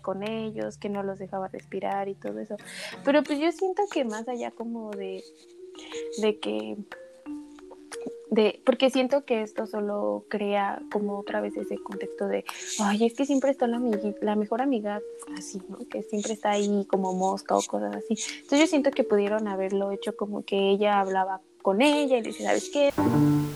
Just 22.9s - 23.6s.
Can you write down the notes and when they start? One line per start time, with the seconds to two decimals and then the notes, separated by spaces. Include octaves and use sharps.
22.98 G2
23.05 A#2
23.13 D3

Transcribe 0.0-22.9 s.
con ellos, que no los dejaba respirar y todo eso. Pero pues yo siento que más allá como de, de que de porque siento que esto solo crea como otra vez ese contexto de ay es que siempre está la la mejor amiga así no que siempre está ahí como mosca o cosas así entonces yo siento que pudieron haberlo hecho como que ella hablaba con ella y le dice, ¿sabes qué?